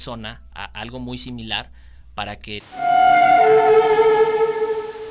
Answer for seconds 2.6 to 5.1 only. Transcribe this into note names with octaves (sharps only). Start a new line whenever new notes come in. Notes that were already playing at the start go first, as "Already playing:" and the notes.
F5 F#5
A4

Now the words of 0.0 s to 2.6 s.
zona a algo muy similar para que